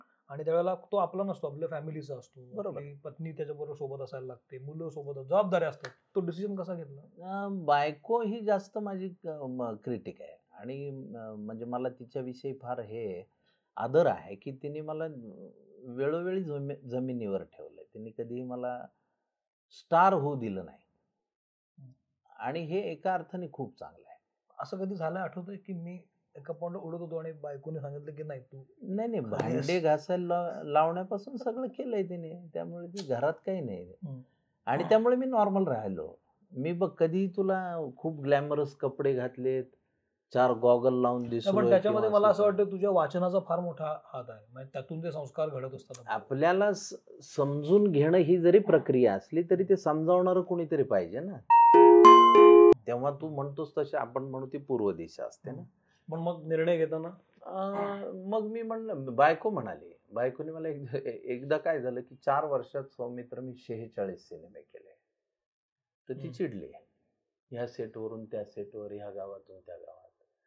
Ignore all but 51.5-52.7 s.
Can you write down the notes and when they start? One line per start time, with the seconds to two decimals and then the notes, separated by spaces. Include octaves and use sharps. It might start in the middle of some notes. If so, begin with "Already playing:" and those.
Already playing: A#5
51.74 F4 G#4
52.04 A#3 C6
52.35 F4 G#4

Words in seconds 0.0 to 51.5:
आणि त्यावेळेला तो आपला नसतो आपल्या फॅमिलीचा असतो. बरोबर. पत्नी त्याच्याबरोबर सोबत असायला लागते मुलं सोबत जबाबदाऱ्या असतात. तो डिसिजन कसा घेतला? बायको ही जास्त माझी क्रिटिक आहे. आणि म्हणजे मला तिच्याविषयी फार हे आदर आहे की तिने मला वेळोवेळी जमी जमिनीवर ठेवलंय. तिने कधीही मला स्टार होऊ दिलं नाही. आणि हे एका अर्थाने खूप चांगलं आहे. असं कधी झालं आठवतंय की मी एका पॉइंट उडत होतो आणि बायकोने सांगितलं की नाही तू नाही नाही भांडे. घासायला लावण्यापासून सगळं केलंय तिने. त्यामुळे ती घरात काही नाही. आणि त्यामुळे मी नॉर्मल राहिलो. मी बघ कधी तुला खूप ग्लॅमरस कपडे घातलेत चार गॉगल लावून दिसलो पण त्याच्यामध्ये मला असं वाटतं तुझ्या वाचनाचा फार मोठा हात आहे. म्हणजे त्यातून ते संस्कार घडत असतात आपल्याला. समजून घेणं ही जरी प्रक्रिया असली तरी ते समजावणारं कोणीतरी पाहिजे ना.